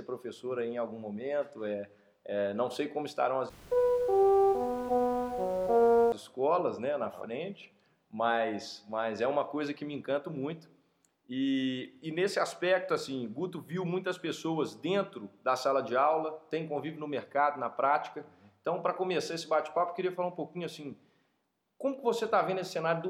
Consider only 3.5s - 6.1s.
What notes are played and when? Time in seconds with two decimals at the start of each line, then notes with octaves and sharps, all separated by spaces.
3.71 B4
4.09 G4
4.55 B3
4.91 B3
5.38 F#3
5.69 A#3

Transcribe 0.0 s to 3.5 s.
professora em algum momento. É, é não sei como estarão as